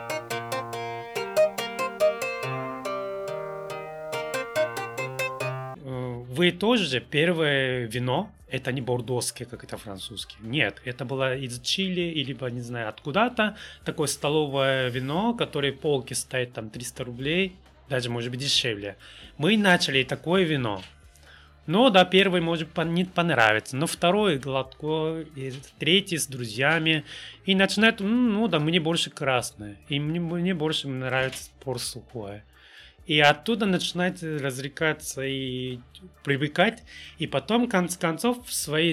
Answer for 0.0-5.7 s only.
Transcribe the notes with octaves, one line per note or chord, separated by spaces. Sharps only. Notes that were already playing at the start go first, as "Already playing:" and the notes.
Already playing: A#2
D#4
A#2 A#3
C4
A#3
G3 A#4
D#5
A#3 A#4
C5
A#3 D#5
C5
C3
G3
D#3
D#3
A#3 A#4
C4
A#2 D#4
G4
C3 C5
C5
C3 D#5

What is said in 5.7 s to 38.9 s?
Э, вы тоже первое вино, это не бордоское, как это французский. Нет, это было из Чили, или, либо, не знаю, откуда-то. Такое столовое вино, которое полки стоит там 300 рублей, даже может быть дешевле. Мы начали такое вино. Но да, первый может не понравиться, но второй гладко, и третий с друзьями. И начинает, ну да, мне больше красное, и мне, мне больше нравится спор сухое. И оттуда начинает развлекаться и привыкать. И потом, в конце концов, в свои